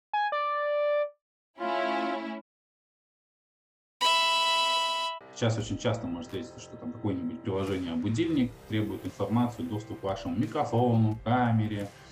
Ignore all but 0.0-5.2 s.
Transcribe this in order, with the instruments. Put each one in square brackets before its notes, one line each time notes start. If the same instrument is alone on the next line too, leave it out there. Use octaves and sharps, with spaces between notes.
[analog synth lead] G#5
D5
[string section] A3 C#4 E4 [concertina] F4
[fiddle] E5 B5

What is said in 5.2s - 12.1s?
Сейчас очень часто может встретиться, что там какое-нибудь приложение будильник требует информацию, доступ к вашему микрофону, камере,